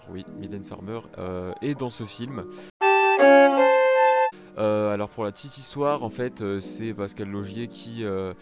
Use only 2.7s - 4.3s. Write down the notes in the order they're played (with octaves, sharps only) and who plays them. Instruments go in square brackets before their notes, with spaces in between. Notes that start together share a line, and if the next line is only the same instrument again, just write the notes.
[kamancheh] G4 [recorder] A5
[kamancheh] C#4 F4 [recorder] C#5
[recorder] C5 [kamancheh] A5
[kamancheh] A5